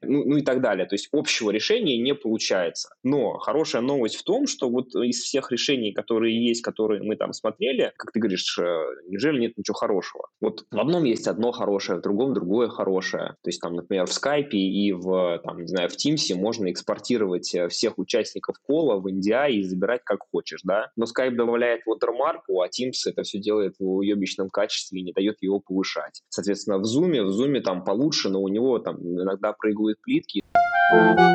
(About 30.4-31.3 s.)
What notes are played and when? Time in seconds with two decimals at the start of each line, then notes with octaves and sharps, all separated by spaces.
30.55 F5
30.74 G5
30.91 E3 F3 A3 F4 A4
31.17 F3 G4 F#5 G#5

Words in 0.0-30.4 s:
Ну, ну и так далее. То есть общего решения не получается. Но хорошая новость в том, что вот из всех решений, которые есть, которые мы там смотрели, как ты говоришь, э, неужели нет ничего хорошего? Вот в одном есть одно хорошее, в другом другое хорошее. То есть там, например, в Skype и в, там, не знаю, в Teams можно экспортировать э, всех участников кола в NDI и забирать как хочешь, да. Но Skype добавляет watermark, а Teams это все делает в уебищном качестве и не дает его повышать. Соответственно, в Zoom, в Zoom там получше, но у него там иногда прыгают плитки, и,